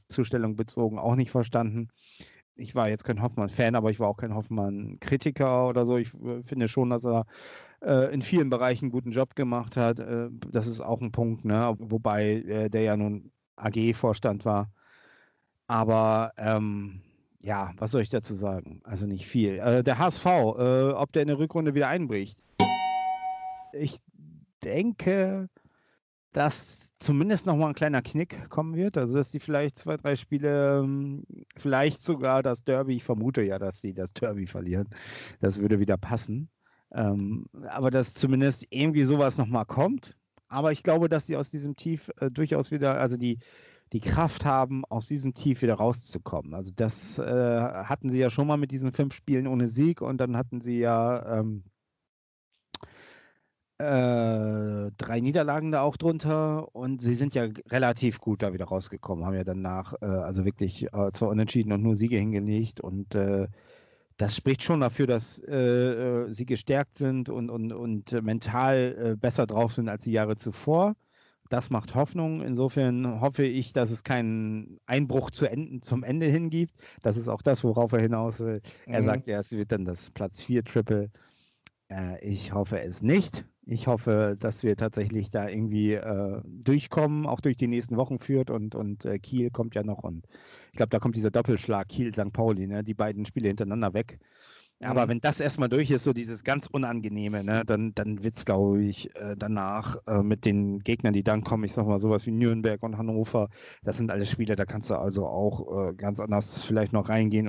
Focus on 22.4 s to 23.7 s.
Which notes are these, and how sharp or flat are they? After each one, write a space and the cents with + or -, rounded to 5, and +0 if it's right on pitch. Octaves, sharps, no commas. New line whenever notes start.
F#5 +25 A#5 +0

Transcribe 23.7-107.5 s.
Ich denke, dass zumindest noch mal ein kleiner Knick kommen wird. Also, dass die vielleicht zwei, drei Spiele, ähm, vielleicht sogar das Derby, ich vermute ja, dass sie das Derby verlieren. Das würde wieder passen. Ähm, aber dass zumindest irgendwie sowas noch mal kommt. Aber ich glaube, dass sie aus diesem Tief äh, durchaus wieder, also die, die Kraft haben, aus diesem Tief wieder rauszukommen. Also das äh, hatten sie ja schon mal mit diesen fünf Spielen ohne Sieg und dann hatten sie ja ähm, äh, drei Niederlagen da auch drunter und sie sind ja relativ gut da wieder rausgekommen, haben ja danach äh, also wirklich äh, zwar unentschieden und nur Siege hingelegt und äh, das spricht schon dafür, dass äh, äh, sie gestärkt sind und, und, und mental besser drauf sind als die Jahre zuvor. Das macht Hoffnung. Insofern hoffe ich, dass es keinen Einbruch zu enden, zum Ende hin gibt. Das ist auch das, worauf er hinaus will. Er mhm. sagt ja, es wird dann das Platz 4 Triple. Äh, ich hoffe es nicht. Ich hoffe, dass wir tatsächlich da irgendwie äh, durchkommen, auch durch die nächsten Wochen führt und, und äh, Kiel kommt ja noch und ich glaube, da kommt dieser Doppelschlag Kiel-St. Pauli, ne? die beiden Spiele hintereinander weg. Aber mhm. wenn das erstmal durch ist, so dieses ganz Unangenehme, ne, dann, dann wird's, glaube ich, äh, danach äh, mit den Gegnern, die dann kommen, ich sag mal sowas wie Nürnberg und Hannover, das sind alles Spiele, da kannst du also auch äh, ganz anders vielleicht noch reingehen